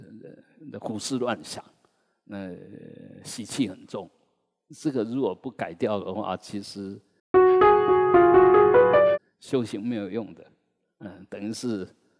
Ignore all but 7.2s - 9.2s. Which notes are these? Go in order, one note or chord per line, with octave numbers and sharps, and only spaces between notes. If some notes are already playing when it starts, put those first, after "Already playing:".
F#4
G#4
F#4
F4
F#4
G#4
B4
D5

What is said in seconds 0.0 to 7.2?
这胡思乱想，那习气很重。这个如果不改掉的话，其实